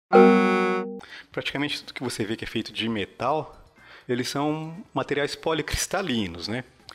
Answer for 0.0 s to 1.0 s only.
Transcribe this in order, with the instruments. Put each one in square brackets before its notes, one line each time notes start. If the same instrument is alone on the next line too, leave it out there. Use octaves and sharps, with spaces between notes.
[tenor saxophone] F#3 [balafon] G3 B3 F#4 [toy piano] A#4 G5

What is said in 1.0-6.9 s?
praticamente tudo que você vê que é feito de metal, eles são materiais policristalinos, né?